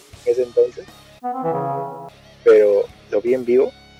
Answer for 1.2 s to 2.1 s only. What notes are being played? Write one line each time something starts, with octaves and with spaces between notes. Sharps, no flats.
B3
C4
E3
C#3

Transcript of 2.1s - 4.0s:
pero lo vi en vivo